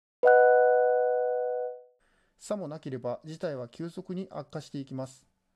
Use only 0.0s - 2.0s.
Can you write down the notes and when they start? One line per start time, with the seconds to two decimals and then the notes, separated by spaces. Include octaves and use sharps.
0.23 B4 D#5 F#5 F#6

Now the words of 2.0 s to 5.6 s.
さもなければ事態は急速に悪化していきます。